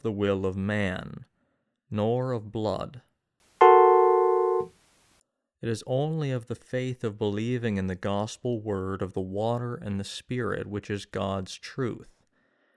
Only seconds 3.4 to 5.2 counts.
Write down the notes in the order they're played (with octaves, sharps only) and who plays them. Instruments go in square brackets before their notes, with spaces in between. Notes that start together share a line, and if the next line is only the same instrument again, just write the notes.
[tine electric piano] F#4 A4 A#4 F#5 A5 C6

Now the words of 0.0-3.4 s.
the will of man, nor of blood.